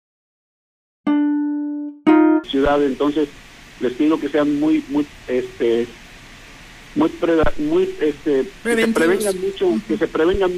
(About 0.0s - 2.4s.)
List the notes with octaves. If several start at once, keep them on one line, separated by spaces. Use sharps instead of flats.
D4
D#4 F4